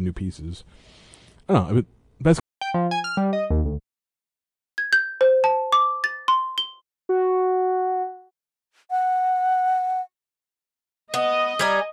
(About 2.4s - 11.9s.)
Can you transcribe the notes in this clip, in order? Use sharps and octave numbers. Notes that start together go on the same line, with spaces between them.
G5
F3
G#5
F6
G3
D#5
D#2
D2
G#6
G6
C5
A5
D6
A6
C6
G7
F#4
F#5
B3 D#5
G3 G#5 A#5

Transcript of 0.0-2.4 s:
new pieces. I don't know. I mean, best